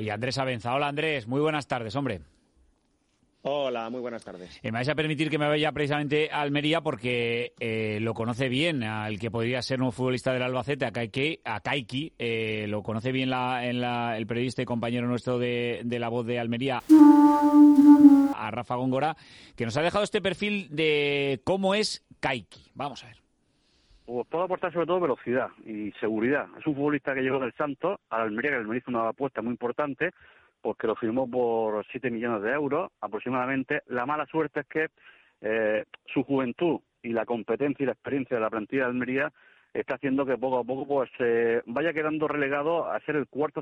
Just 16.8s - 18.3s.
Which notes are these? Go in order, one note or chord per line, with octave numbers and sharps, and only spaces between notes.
D#4
D4
C#4
D4
C#4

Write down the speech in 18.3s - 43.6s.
a Rafa Góngora, que nos ha dejado este perfil de cómo es Kaiki. Vamos a ver. Pues puedo aportar sobre todo velocidad y seguridad. Es un futbolista que llegó del Santos a Almería, que Almería hizo una apuesta muy importante porque lo firmó por 7 millones de euros aproximadamente. La mala suerte es que eh, su juventud y la competencia y la experiencia de la plantilla de Almería está haciendo que poco a poco pues eh, vaya quedando relegado a ser el cuarto